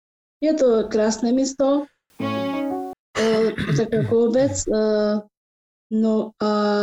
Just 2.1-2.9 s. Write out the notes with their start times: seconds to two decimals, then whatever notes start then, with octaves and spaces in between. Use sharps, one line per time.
2.20 A2 C#4
2.36 F#3
2.53 D#4
2.70 F#4